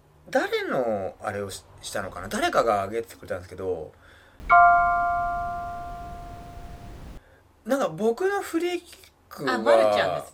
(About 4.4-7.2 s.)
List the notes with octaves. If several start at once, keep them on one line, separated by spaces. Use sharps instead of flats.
F5 C6 D6 F6 C#7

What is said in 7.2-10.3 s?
なんか僕のフリーキックはあまるちゃんです。